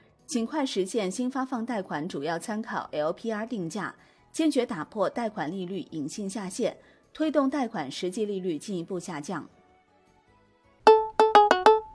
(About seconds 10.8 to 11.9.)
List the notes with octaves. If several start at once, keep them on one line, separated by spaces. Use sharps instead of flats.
A4
A4
G#4
F#4
A4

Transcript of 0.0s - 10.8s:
尽快实现新发放贷款主要参考 LPR 定价，坚决打破贷款利率隐性下限，推动贷款实际利率进一步下降。